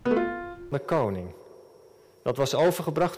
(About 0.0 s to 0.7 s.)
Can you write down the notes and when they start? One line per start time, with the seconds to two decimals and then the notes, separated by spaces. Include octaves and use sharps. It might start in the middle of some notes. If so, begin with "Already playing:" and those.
0.05 B3
0.11 A3
0.16 F4